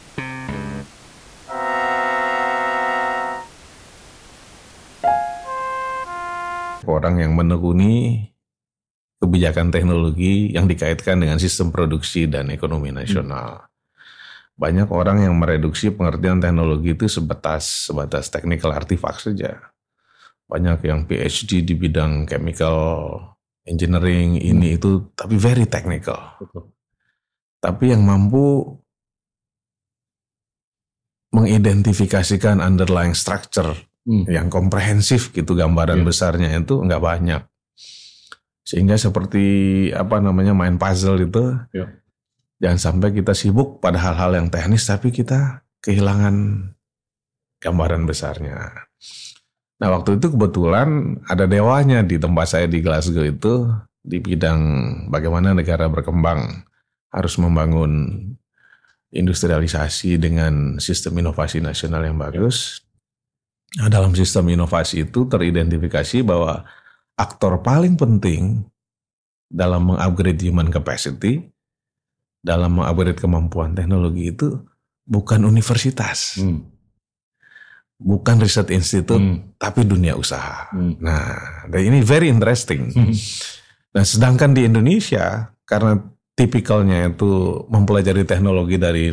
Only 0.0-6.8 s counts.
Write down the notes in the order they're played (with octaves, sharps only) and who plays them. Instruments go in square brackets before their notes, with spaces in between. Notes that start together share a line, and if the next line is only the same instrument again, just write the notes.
[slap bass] C3
C#2 G2
[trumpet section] B3 C4 F#4 E5 F5 A#5
[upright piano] F5 G#5
[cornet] C5
F4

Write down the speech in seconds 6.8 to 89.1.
orang yang menekuni kebijakan teknologi yang dikaitkan dengan sistem produksi dan ekonomi nasional. Hmm. Banyak orang yang mereduksi pengertian teknologi itu sebatas sebatas technical artifact saja banyak yang PhD di bidang chemical engineering ini hmm. itu tapi very technical. Tapi yang mampu mengidentifikasikan underlying structure hmm. yang komprehensif gitu gambaran yeah. besarnya itu nggak banyak. Sehingga seperti apa namanya main puzzle itu yeah. Jangan sampai kita sibuk pada hal-hal yang teknis tapi kita kehilangan gambaran besarnya. Nah waktu itu kebetulan ada dewanya di tempat saya di Glasgow itu di bidang bagaimana negara berkembang harus membangun industrialisasi dengan sistem inovasi nasional yang bagus. Nah, dalam sistem inovasi itu teridentifikasi bahwa aktor paling penting dalam mengupgrade human capacity dalam mengupgrade kemampuan teknologi itu bukan universitas, hmm. Bukan riset institut, hmm. tapi dunia usaha. Hmm. Nah, dan ini very interesting. Hmm. Nah, sedangkan di Indonesia karena tipikalnya itu mempelajari teknologi dari